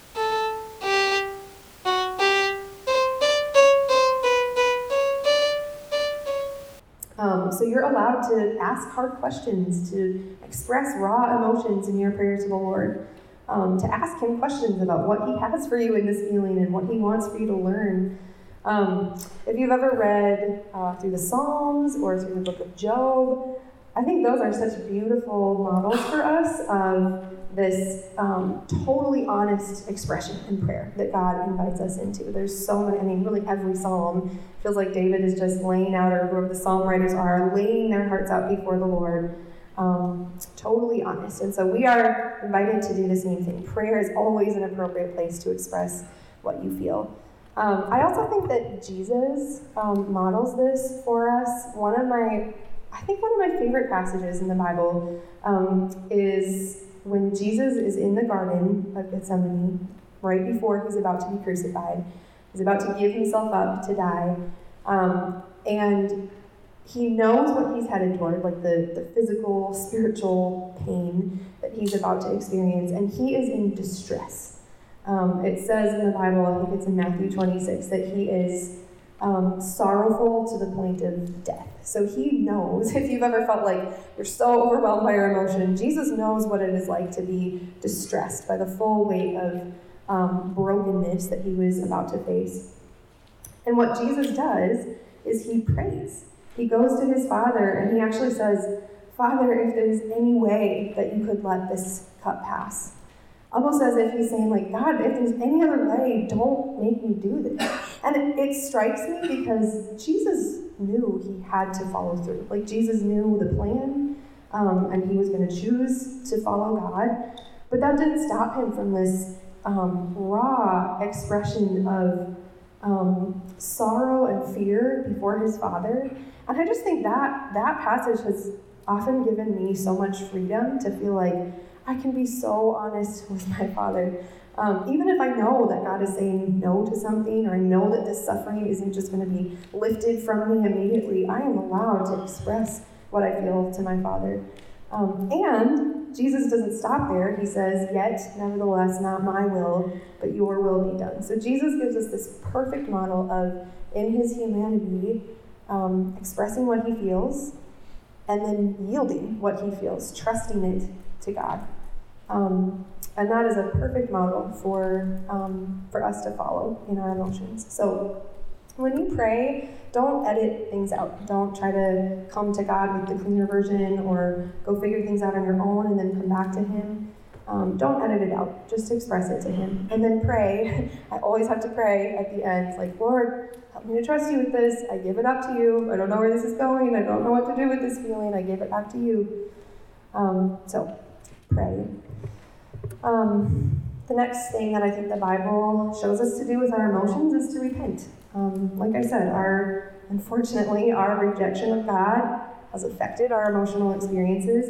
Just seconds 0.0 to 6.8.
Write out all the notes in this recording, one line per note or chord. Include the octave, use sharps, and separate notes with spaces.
A4
G4
F#4
G4
C5
D5
C#5
C5
B4
B4
C#5
D5
D5
C#5